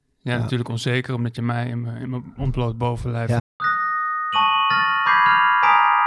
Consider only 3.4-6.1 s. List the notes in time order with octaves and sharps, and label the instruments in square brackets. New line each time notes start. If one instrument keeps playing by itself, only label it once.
[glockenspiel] D#6 F#6 A#6
A5 C#6 D#7 F#7
F6 A6 A#6
B5 D6 G6 G#6 B6 C7
F6 F7
G#5 A#5 D#6 B6 D7 F7